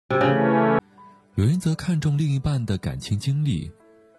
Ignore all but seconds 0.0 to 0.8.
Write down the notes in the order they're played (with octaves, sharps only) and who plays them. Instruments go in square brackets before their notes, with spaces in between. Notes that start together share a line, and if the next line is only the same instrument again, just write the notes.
[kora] C3
[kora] C#3 [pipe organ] E3 A3 C#4